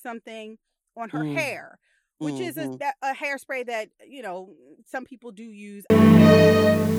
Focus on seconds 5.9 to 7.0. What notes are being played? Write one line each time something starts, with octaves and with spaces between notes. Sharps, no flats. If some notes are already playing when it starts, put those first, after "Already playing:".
Already playing: G2 E3 A3
D#5